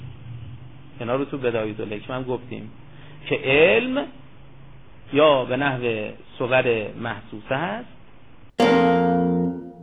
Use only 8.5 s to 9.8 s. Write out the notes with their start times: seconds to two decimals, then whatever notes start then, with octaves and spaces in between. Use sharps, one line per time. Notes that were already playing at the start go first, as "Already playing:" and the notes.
8.60 F2 A#3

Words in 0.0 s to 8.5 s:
اینا رو تو بدایید من گفتیم که علم یا به نحو صور محسوسه هست